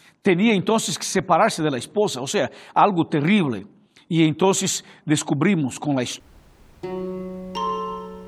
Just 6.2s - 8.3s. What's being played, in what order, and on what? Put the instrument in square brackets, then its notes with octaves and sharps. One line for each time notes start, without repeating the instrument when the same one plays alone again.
[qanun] F#3
[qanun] A4 [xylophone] A#5 C6